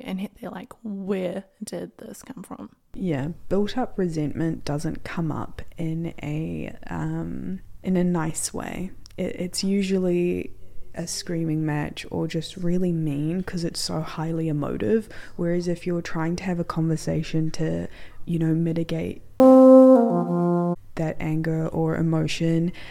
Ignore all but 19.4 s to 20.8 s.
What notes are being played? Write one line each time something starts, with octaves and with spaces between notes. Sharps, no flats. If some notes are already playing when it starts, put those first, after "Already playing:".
Already playing: C4
A#3
F3
F3